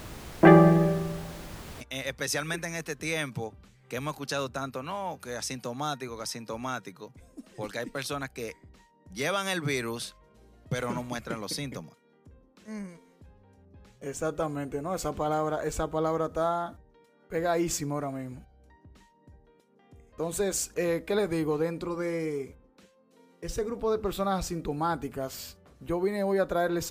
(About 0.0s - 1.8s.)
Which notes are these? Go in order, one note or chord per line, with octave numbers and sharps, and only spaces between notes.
E3 F#3 G4 G#4 D5